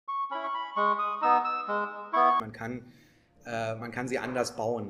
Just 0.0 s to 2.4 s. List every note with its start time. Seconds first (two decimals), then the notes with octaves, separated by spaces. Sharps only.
0.08 C#6
0.31 C#4 E4 B5
0.44 C#6
0.54 B5
0.76 G#3 C#6
0.99 D#6
1.21 B3 D#4 E6
1.45 E6
1.68 G#3
2.13 B3 E4 C#6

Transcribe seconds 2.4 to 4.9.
Man kann, äh, man kann sie anders bauen.